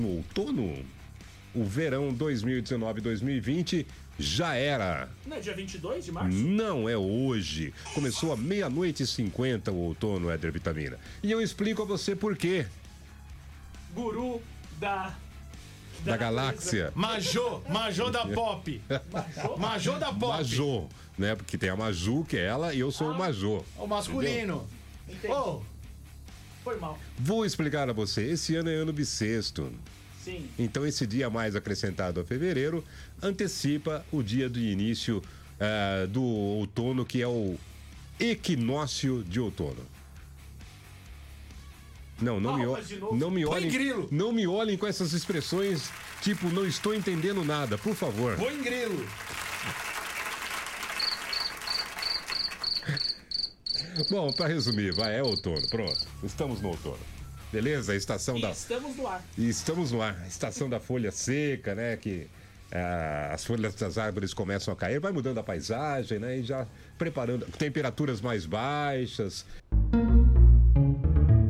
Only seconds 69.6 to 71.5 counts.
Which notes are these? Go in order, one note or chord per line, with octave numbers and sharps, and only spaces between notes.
G#1
A#3
B1
A#1
C#3
D#2
D2
A2